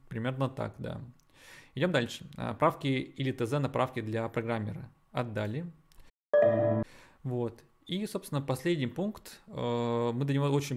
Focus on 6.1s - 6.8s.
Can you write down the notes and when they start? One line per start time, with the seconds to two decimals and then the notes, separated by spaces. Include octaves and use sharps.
6.34 D5
6.42 A2 E5
6.59 A2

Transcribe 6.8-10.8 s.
Вот. И, собственно, последний пункт. Э, мы до него очень